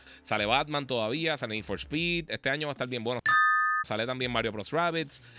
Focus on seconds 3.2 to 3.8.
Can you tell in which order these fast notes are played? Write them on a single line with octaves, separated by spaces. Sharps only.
A6 D#6 G6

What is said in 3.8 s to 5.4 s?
Sale también Mario Bros. Rabbits.